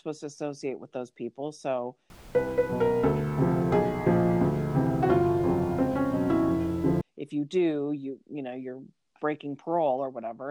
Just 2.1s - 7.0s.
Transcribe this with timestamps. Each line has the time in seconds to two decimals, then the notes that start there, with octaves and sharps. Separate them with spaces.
2.35 C2 B4
2.58 B4
2.69 B2 F#3
2.80 A#4
3.03 D2 A4
3.38 C3 F3
3.72 B1 G#4
4.06 A#2 F3
4.41 D2
4.75 C3 E3
5.03 F#4
5.09 G1 F4
5.44 F2 C#3 F#3
5.78 C#2 C4
5.95 C#4
6.12 B2 F#3
6.30 E4
6.47 F1
6.84 D3 F3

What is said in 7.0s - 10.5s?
if you do you you know you're breaking parole or whatever.